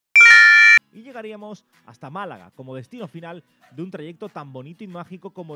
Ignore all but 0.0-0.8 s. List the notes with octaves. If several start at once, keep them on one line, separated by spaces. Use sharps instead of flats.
F6 A6 A#6 D7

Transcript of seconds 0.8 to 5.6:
y llegaríamos hasta Málaga como destino final de un trayecto tan bonito y mágico como